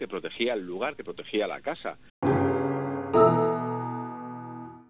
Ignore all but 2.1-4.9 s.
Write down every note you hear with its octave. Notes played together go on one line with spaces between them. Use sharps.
G1 C#3 G4
B2 E3 A4 E5 A#5 E6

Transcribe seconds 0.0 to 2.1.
que protegía el lugar, que protegía la casa.